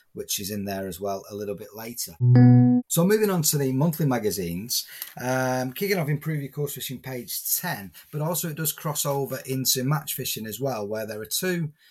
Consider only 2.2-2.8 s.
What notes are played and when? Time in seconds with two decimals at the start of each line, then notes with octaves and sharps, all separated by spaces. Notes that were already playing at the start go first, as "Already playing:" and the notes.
Already playing: B2
2.36 B3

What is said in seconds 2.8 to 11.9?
So moving on to the monthly magazines, um, kicking off Improve Your Coarse Fishing page 10, but also it does cross over into match fishing as well, where there are two